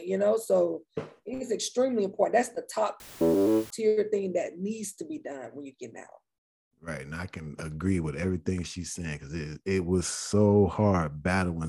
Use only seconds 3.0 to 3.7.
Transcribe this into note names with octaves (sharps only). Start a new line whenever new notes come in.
E2
G2
A2